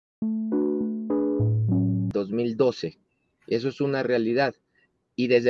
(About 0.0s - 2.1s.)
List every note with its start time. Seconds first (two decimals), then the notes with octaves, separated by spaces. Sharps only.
0.22 A3
0.52 D4 F#4 B4
0.81 A3
1.10 D4 G#4 B4
1.39 A2
1.68 F#3 C#4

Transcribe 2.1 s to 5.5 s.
2012. Eso es una realidad. Y desde